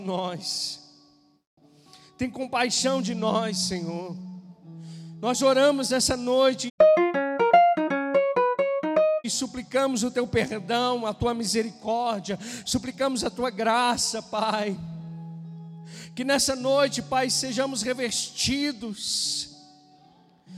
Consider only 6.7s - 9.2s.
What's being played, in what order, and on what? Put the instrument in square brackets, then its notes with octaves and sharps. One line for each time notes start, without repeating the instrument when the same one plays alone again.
[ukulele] D#5
F4
C#4
A#4
F5
D#4
C#4
C#5
B4
C#5
D#4
D#5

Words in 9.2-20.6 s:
e suplicamos o teu perdão, a tua misericórdia, suplicamos a tua graça, Pai. Que nessa noite, Pai, sejamos revestidos,